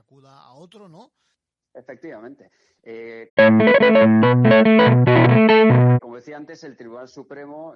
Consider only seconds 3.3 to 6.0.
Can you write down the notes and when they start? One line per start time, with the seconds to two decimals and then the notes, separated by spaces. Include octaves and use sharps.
3.39 A2 C#5
3.60 A3
3.67 B4
3.74 C#5
3.80 A3 B4
3.95 C#5
4.01 A2
4.23 B2 B4
4.45 A3
4.51 C#5
4.65 A3
4.79 B4
4.86 B2
5.07 B2 F#4
5.16 E4
5.24 F#4
5.29 A3
5.49 A3 A4
5.70 B2